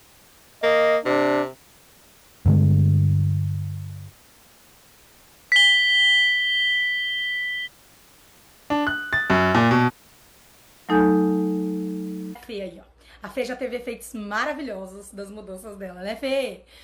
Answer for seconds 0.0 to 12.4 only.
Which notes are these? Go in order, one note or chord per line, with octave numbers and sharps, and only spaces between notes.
A#3 D#5
C3 D4
G2 D3 G#3
B6 G7
D4
F#6
A6
F#2
A#2
B2
F#3 A3 D#4 A4 G#5 G6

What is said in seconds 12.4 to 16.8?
Fê aí, ó. A Fê já teve efeitos maravilhosos das mudanças dela, né, Fê?